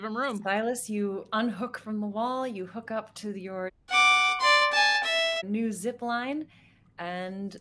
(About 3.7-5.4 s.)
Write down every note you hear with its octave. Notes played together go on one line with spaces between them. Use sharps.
F#5 D6
D5 C6
G#5 A5
E5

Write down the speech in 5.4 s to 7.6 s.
new zip line and